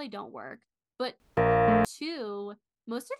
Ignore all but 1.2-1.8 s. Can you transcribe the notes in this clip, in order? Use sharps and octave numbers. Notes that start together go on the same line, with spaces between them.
A#1 A#3
A3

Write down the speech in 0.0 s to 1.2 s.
they don't work. But